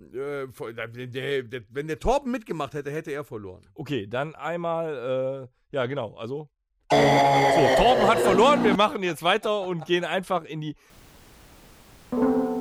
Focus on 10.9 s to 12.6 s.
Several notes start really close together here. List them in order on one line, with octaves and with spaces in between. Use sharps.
B3 A4 C4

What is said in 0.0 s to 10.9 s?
Äh, wenn der Torben mitgemacht hätte, hätte er verloren. Okay, dann einmal, äh, ja genau, also. So, Torben hat verloren, wir machen jetzt weiter und gehen einfach in die